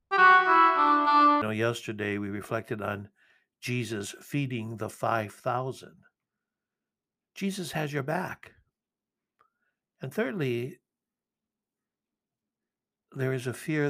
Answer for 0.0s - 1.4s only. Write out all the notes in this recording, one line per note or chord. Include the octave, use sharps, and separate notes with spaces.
G4
F#4
E4
D4
D4